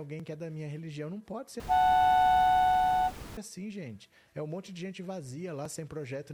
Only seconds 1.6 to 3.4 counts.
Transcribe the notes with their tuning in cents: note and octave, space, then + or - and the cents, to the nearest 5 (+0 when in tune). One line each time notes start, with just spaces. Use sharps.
F#5 +0 A5 +0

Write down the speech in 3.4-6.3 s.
assim, gente. É um monte de gente vazia lá, sem projeto